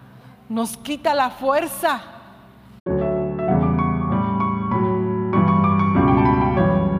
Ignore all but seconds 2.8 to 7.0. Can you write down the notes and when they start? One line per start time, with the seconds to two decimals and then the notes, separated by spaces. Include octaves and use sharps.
2.86 D2 D3 F#3 C#5
3.01 E5
3.39 E5
3.48 E2 C#3 G3 F#5
3.63 D6
3.79 C#6
4.10 A2 G3
4.40 C#6
4.71 A2 F#3 B5
5.33 G2 E3 G3 C#6
5.48 C#6
5.64 D6
5.79 C#6
5.95 C#2 B2 G3
6.08 G5
6.17 A5
6.25 B5
6.41 G5
6.57 F#2 E3 G3 C#5